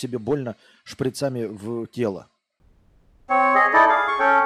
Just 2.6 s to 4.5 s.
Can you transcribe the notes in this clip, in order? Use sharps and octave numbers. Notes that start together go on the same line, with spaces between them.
C4 C#5
G#4 D#5
D#4 E4 A4 D5
G#4 F5
C#6
C#4 A4 C#5 G5